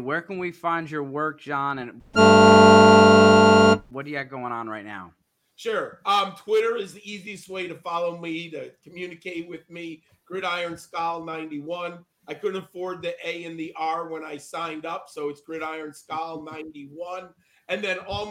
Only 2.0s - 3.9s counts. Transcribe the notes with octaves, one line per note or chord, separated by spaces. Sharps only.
G2 A3 F6